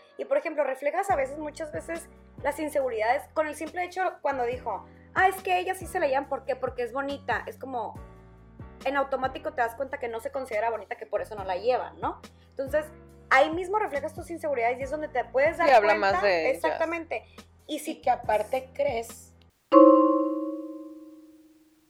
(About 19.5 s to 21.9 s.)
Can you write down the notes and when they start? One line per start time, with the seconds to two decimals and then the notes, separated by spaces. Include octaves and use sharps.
19.72 D#4 E4 C5 C#5 C6 C#6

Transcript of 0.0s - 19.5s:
Y por ejemplo, reflejas a veces, muchas veces, las inseguridades con el simple hecho cuando dijo, ah, es que ella sí se la llaman, ¿por qué? Porque es bonita. Es como, en automático te das cuenta que no se considera bonita, que por eso no la llevan, ¿no? Entonces, ahí mismo reflejas tus inseguridades y es donde te puedes dar cuenta. habla más de Exactamente. Y sí que aparte crees